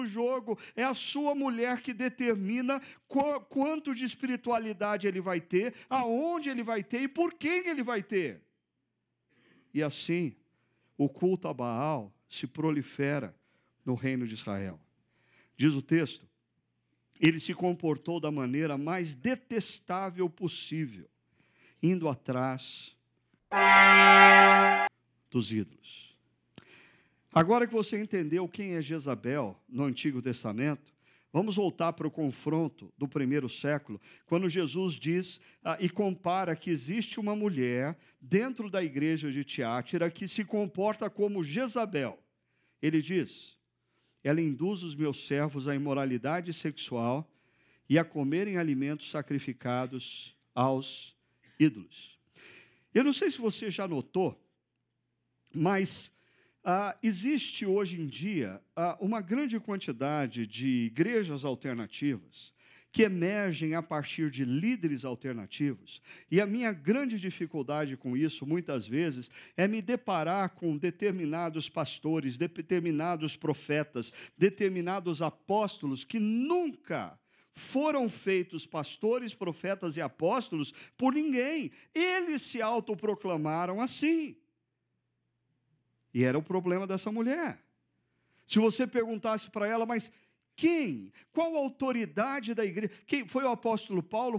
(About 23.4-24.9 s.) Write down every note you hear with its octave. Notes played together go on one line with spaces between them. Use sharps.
G3 F5 G#5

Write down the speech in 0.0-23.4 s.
jogo, é a sua mulher que determina quanto de espiritualidade ele vai ter, aonde ele vai ter e por quem ele vai ter. E assim, o culto a Baal se prolifera no reino de Israel. Diz o texto, ele se comportou da maneira mais detestável possível, indo atrás